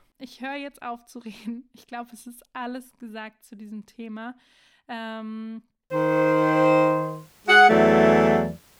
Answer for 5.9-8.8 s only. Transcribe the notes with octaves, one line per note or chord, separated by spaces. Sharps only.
D#3 C5
G#3 G#4 F#5
E2 E3 F#3 A3 D5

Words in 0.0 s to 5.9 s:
ich höre jetzt auf zu reden. Ich glaube, es ist alles gesagt zu diesem Thema. Ähm,